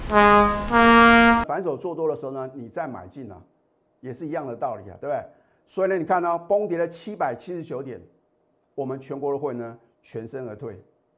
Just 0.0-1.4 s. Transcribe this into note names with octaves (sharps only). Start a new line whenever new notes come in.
G#3
A#3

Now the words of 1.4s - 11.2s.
反手做多的时候呢？你再买进啊，也是一样的道理啊，对不对？所以呢，你看呢，崩跌了七百七十九点，我们全国的会呢全身而退